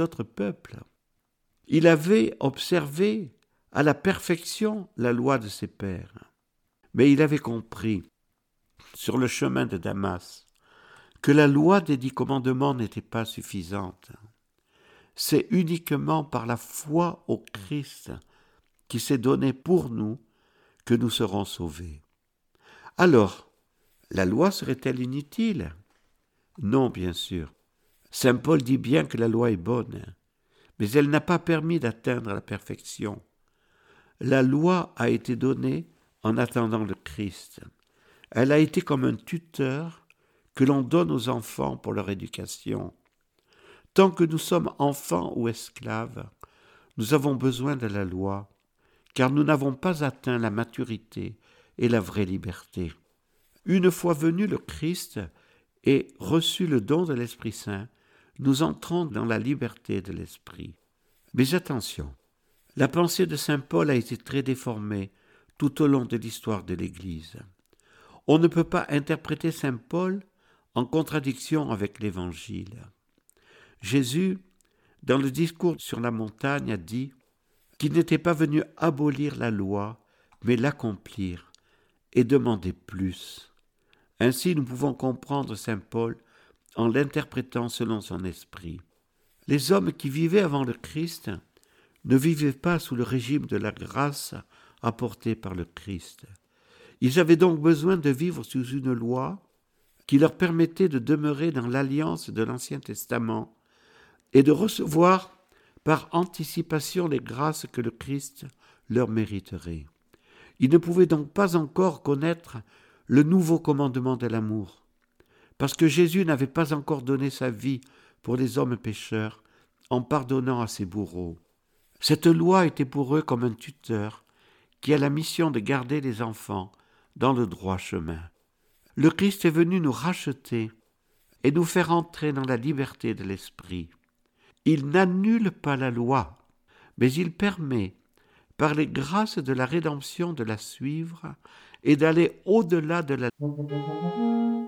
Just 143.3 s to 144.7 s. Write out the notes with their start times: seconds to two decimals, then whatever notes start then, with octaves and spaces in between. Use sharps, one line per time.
143.39 D3
143.55 D3
143.69 D3 G#4
143.85 D#3
144.00 F3
144.15 A#3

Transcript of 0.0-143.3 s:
autres peuples. Il avait observé à la perfection la loi de ses pères, mais il avait compris, sur le chemin de Damas, que la loi des dix commandements n'était pas suffisante. C'est uniquement par la foi au Christ qui s'est donné pour nous que nous serons sauvés. Alors, la loi serait-elle inutile? Non, bien sûr. Saint Paul dit bien que la loi est bonne, mais elle n'a pas permis d'atteindre la perfection. La loi a été donnée en attendant le Christ. Elle a été comme un tuteur que l'on donne aux enfants pour leur éducation. Tant que nous sommes enfants ou esclaves, nous avons besoin de la loi, car nous n'avons pas atteint la maturité et la vraie liberté. Une fois venu le Christ et reçu le don de l'Esprit Saint, nous entrons dans la liberté de l'Esprit. Mais attention, la pensée de Saint Paul a été très déformée tout au long de l'histoire de l'Église. On ne peut pas interpréter Saint Paul en contradiction avec l'Évangile. Jésus, dans le discours sur la montagne, a dit qu'il n'était pas venu abolir la loi, mais l'accomplir et demander plus. Ainsi nous pouvons comprendre Saint Paul en l'interprétant selon son esprit. Les hommes qui vivaient avant le Christ ne vivaient pas sous le régime de la grâce apportée par le Christ. Ils avaient donc besoin de vivre sous une loi qui leur permettait de demeurer dans l'alliance de l'Ancien Testament et de recevoir par anticipation les grâces que le Christ leur mériterait. Ils ne pouvaient donc pas encore connaître le nouveau commandement de l'amour, parce que Jésus n'avait pas encore donné sa vie pour les hommes pécheurs en pardonnant à ses bourreaux. Cette loi était pour eux comme un tuteur qui a la mission de garder les enfants dans le droit chemin. Le Christ est venu nous racheter et nous faire entrer dans la liberté de l'esprit. Il n'annule pas la loi, mais il permet, par les grâces de la rédemption, de la suivre et d'aller au-delà de la